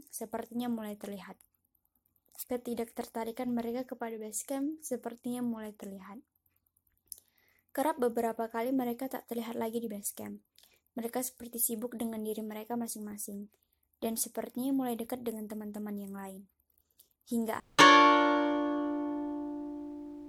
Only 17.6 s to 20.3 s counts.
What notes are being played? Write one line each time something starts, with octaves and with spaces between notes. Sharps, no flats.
D4 F4 A#4 C#5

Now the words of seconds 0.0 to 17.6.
sepertinya mulai terlihat. Ketidaktertarikan mereka kepada basecamp sepertinya mulai terlihat. Kerap beberapa kali mereka tak terlihat lagi di basecamp. Mereka seperti sibuk dengan diri mereka masing-masing, dan sepertinya mulai dekat dengan teman-teman yang lain. Hingga